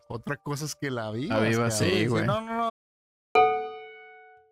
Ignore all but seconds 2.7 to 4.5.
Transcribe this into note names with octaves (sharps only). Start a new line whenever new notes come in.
A4 F#5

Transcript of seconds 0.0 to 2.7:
Otra cosa es que la vivas. La vivas, sí, güey. No, no,